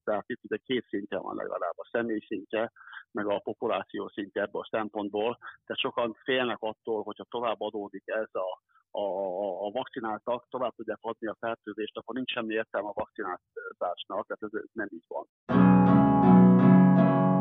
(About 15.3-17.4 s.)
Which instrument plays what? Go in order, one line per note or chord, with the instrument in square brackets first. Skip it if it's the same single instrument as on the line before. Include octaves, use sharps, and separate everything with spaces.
[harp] E2 B2 F#3 C#4 G#4
C#3 G#3 C#4 E4
B2 F#3 B3 E4
C#3 F#3 B3 E4
E3 A#3 C#4 E4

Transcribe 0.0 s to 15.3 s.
Tehát itt ugye két szintje van legalább, a személy szintje, meg a populáció szintje ebből a szempontból. Tehát sokan félnek attól, hogyha tovább adódik ez a a, a, vakcináltak tovább tudják adni a fertőzést, akkor nincs semmi értelme a vakcináltásnak, tehát ez nem így van.